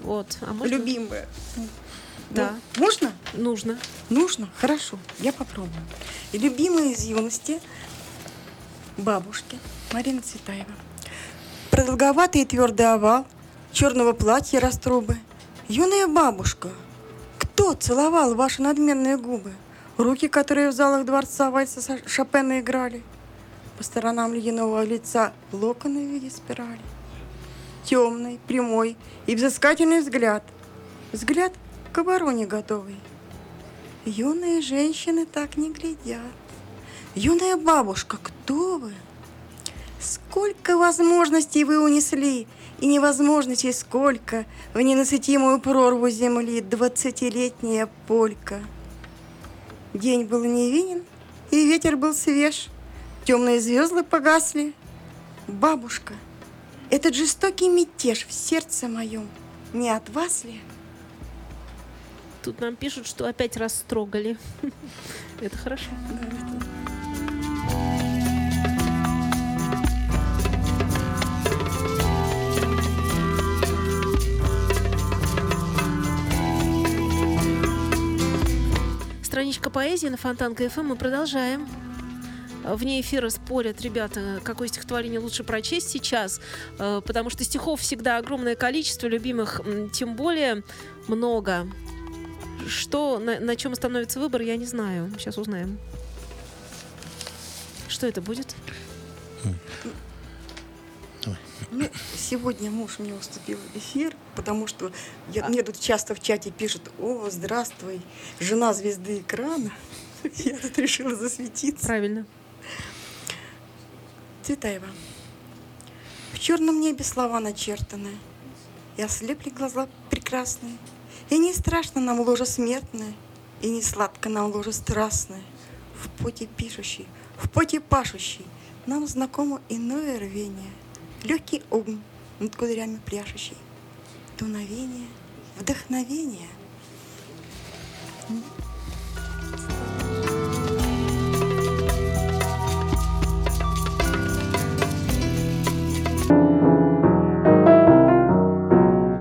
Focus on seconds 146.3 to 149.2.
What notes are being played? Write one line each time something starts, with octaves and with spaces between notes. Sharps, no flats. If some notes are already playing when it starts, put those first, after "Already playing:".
Already playing: F2 C#3 E3 D4
F2 C#3 E3
E2 B2 F#3
G#2 D#3 F#3 D#4
E4
C2 C3 D#3 E4
F4
F#2 D#3 F#3
C#2 B2 F#3